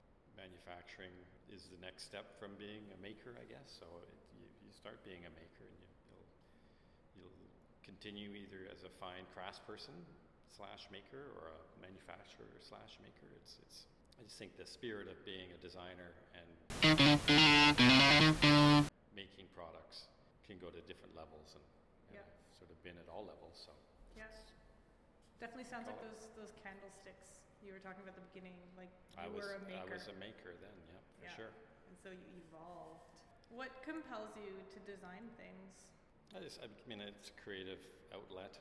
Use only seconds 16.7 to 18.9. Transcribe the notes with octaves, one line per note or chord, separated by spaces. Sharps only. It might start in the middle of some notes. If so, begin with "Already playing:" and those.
D#3
C#3
D3
D3
D#3
D3
B2
C3
C#3
D3
D#3
D3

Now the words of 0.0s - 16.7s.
manufacturing is the next step from being a maker, I guess. So it, you, you, start being a maker, and you, will you'll continue either as a fine craftsperson slash maker or a manufacturer slash maker. It's it's. I just think the spirit of being a designer and